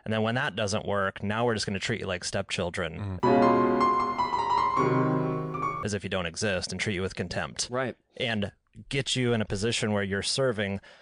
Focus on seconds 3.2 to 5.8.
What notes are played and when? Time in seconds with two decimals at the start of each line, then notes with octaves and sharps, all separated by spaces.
3.23 B2 G#3 C#4 F4 B5
3.42 C6
3.81 C6
4.00 C6
4.19 B5
4.33 B5
4.39 A#5
4.50 B5
4.58 C6
4.77 C3 D#3 F#3 C#6
5.54 D6
5.62 C#6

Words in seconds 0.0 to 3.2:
And then when that doesn't work, now we're just going to treat you like stepchildren